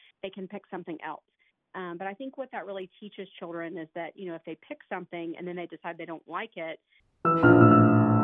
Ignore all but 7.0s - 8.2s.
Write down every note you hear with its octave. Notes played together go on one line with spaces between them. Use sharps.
E3 E6
A#1 F6
A2 E6
E6